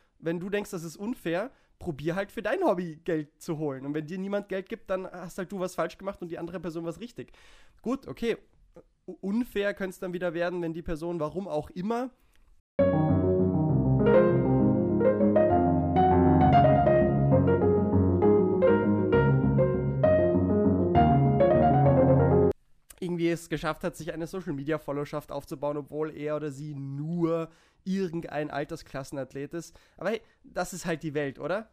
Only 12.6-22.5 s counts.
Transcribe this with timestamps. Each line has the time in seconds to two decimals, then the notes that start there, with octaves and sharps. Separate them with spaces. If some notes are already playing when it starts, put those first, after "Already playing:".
12.79 F#2 C#5
12.93 D#3
13.09 F#2
13.23 F#3
13.39 F#2
13.54 D#3
13.69 C2
13.85 C3
13.99 G#3
14.06 A#4
14.14 F3 C5
14.29 C2
14.45 C3
14.59 G#2
14.74 F3
14.90 G#2
15.00 A#4
15.05 G#3 C5
15.20 G#2 C#5
15.35 F3 D#5
15.50 F2 F5
15.65 D#3
15.80 F2
15.95 F#3 F#5
16.11 F2
16.26 D#3
16.41 C#2 F#5
16.53 F5
16.56 C#3
16.64 D#5
16.71 C#2 F5
16.86 F3 D#5
17.01 C#2
17.17 C#3
17.31 F#2 C5
17.46 F3 A#4
17.62 F#2 G#4
17.77 G#3
17.92 F#2
18.08 F3
18.22 G#2 G#4
18.37 F#3
18.53 F#3
18.62 C5
18.67 G#2 A#4
18.83 G#2
18.98 F#3
19.12 C#2 A#4
19.29 C3
19.43 C#2
19.58 F#3 C5
19.74 C#2
19.88 C3
20.03 F#2 D#5
20.18 F3
20.34 F#2
20.49 G#3
20.64 F#2
20.79 F3
20.95 D#2 F5
21.10 C#3
21.25 G#3
21.40 F3 C#5
21.50 D#5
21.54 D#2
21.62 F5
21.70 C#3 F#5
21.84 F2 C#5
21.97 C5
22.00 C#3
22.08 C5
22.16 F2 A#4
22.30 F#3 G#4